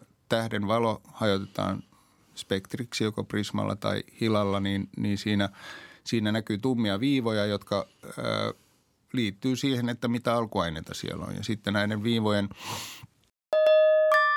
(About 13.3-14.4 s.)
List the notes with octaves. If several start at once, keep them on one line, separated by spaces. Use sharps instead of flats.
D#5
D#5
D6 A6